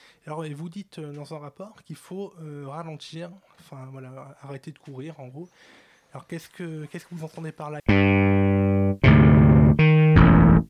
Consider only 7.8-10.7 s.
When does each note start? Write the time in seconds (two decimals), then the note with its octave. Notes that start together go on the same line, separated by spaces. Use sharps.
7.89 G2
9.04 D2 G#2 C3
9.79 D#3
10.16 E1 A1 F#2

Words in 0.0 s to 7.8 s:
Alors, vous dites euh, dans un rapport qu'il faut euh, ralentir, enfin voilà, arrêter de courir en gros. Alors, qu'est-ce que, qu'est-ce que vous entendez par là?